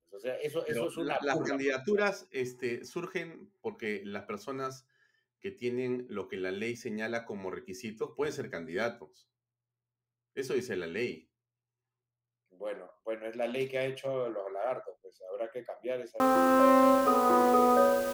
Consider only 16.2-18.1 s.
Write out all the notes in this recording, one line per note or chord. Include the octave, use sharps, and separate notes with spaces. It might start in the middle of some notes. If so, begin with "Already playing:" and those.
Already playing: C4 A4
F4
C#5
C#5
B3 A4
F4
A4
C#5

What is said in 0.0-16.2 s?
O sea, eso, eso es una... las candidaturas este, surgen porque las personas que tienen lo que la ley señala como requisitos pueden ser candidatos. Eso dice la ley. Bueno, bueno, es la ley que ha hecho los lagartos, pues habrá que cambiar esa